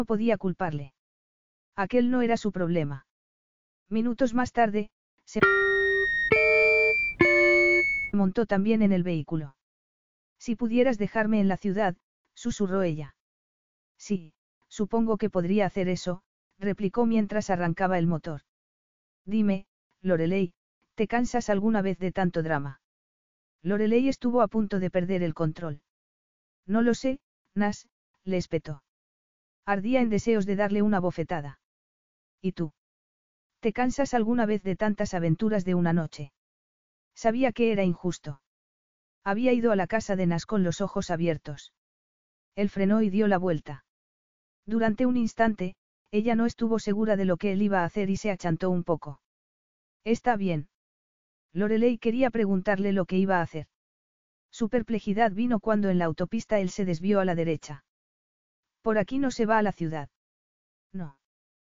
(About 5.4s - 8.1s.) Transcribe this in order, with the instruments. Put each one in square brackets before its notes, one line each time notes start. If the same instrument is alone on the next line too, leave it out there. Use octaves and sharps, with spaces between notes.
[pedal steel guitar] G4 F6 [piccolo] A#6
[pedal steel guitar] A4 D#5 [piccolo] D7
[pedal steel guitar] F4 D5 [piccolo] C#7